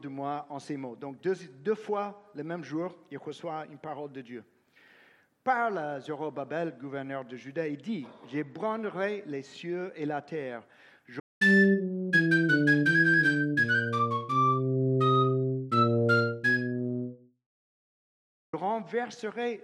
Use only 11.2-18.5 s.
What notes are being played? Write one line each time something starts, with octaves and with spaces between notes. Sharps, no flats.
G3 A6
F#3
E3 G#6
G6
D3 F#6
G#6
E3 G6
G#6
G6
G#6
D3 G6
A#2 G#6
F#6
G6
D6
C#6
C3 D6
D#6
A#2 E6
F6
B2 G#6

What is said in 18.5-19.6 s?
renverserai